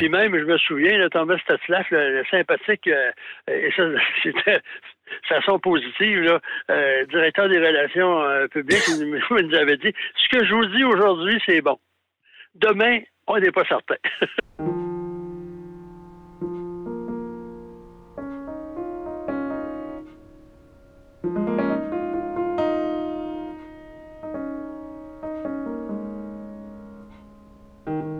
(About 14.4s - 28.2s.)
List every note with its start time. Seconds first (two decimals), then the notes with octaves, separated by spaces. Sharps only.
14.59 D#3
14.66 F3
16.41 F3
16.86 A#3
17.08 A#3
18.18 C#4
18.47 D#4
18.76 F4
19.06 D#4
19.28 C#4
19.50 D#4
21.24 F3
21.36 G#3
21.47 A#3
21.58 C#4
21.70 D#4
21.92 F4
22.14 F4
22.36 F4
22.58 D#4
24.23 D#4
24.34 C#4
25.23 D#4
25.45 C#4
25.66 A#3
25.89 G#3
27.87 D#3
28.00 D#3